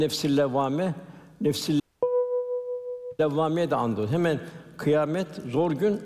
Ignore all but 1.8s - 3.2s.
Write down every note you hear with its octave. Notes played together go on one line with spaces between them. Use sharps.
B4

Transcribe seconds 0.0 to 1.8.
nefsil levvame. Nefsil